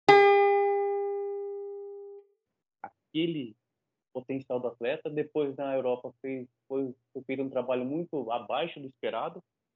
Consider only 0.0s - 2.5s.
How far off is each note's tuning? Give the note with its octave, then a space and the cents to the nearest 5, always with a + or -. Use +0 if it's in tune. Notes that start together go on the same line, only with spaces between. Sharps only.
G4 +45